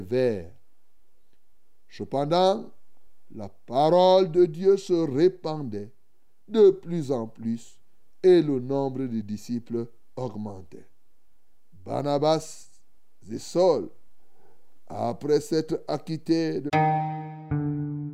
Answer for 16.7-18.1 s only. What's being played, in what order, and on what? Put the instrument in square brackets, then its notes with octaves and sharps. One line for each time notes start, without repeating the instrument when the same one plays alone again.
[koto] D#3
[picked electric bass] D3